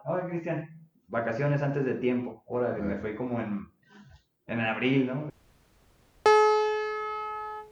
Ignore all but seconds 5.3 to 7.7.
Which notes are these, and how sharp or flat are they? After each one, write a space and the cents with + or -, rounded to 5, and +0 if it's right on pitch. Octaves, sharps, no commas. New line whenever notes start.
G#4 +45